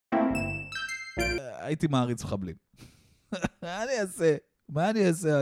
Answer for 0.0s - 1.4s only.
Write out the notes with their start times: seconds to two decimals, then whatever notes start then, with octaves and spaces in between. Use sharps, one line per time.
0.12 A3 A#3 C4 E4
0.30 G1 E7
0.72 E6 G6
0.89 C7
1.17 A#1 A#2 F4 G6 D7